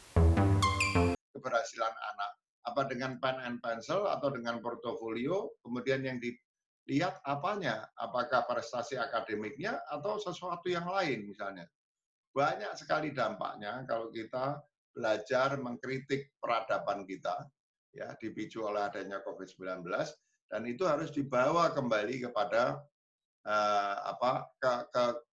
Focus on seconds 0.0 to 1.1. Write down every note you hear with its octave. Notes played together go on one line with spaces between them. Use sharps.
E2
G2
C6
D7
F2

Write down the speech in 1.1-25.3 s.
keberhasilan anak? Apa dengan pen and pencil atau dengan portofolio? Kemudian yang dilihat apanya? Apakah prestasi akademiknya atau sesuatu yang lain misalnya? Banyak sekali dampaknya kalau kita belajar mengkritik peradaban kita, ya dipicu oleh adanya COVID-19 dan itu harus dibawa kembali kepada uh, apa ke, ke